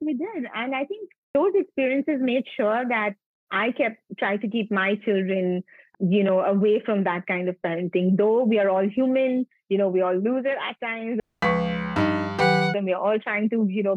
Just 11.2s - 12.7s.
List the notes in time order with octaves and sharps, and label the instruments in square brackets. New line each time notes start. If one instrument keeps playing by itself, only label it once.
[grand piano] C#2 B6 [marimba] F3 B4 C#6
[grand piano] G2 [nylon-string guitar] D4 D#4
[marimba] D#3 F#3 [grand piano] G4 [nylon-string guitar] B4 [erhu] F#5